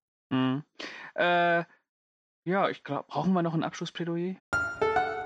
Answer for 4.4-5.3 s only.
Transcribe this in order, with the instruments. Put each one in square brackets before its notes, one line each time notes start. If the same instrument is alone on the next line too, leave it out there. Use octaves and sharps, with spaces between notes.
[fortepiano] F6
A4
F#5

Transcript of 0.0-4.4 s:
Mhm. Äh, ja, ich glaube, brauchen wir noch ein Abschlussplädoyer?